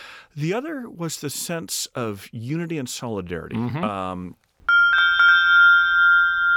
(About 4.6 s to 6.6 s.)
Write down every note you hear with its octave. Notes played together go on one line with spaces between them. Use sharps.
F6
G6
F6
F6
G6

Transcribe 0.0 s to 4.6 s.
The other was the sense of unity and solidarity. Um,